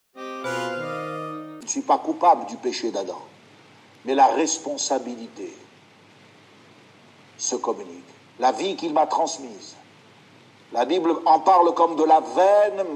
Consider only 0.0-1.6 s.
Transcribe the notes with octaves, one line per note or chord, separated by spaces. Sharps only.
C4 G4 D#5
B2 F4 G#4 B4 C5 F5
D#3 D5 D#5
D#4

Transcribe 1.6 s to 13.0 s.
ne suis pas coupable du péché d'Adam, mais la responsabilité se communique. La vie qu'il m'a transmise. La Bible en parle comme de la vaine